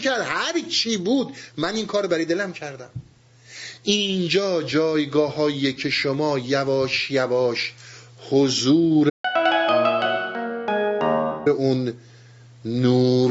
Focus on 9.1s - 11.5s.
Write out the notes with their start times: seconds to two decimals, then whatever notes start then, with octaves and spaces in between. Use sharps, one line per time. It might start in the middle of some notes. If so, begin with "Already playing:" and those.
9.24 F#5
9.35 E4 E5
9.45 F#5
9.52 G#5
9.68 A#2 D#5
9.85 E5
10.02 F#3 F#5
10.35 A#3
10.68 G#3 G#5
11.01 D#2 A#5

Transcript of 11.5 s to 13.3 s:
اون نور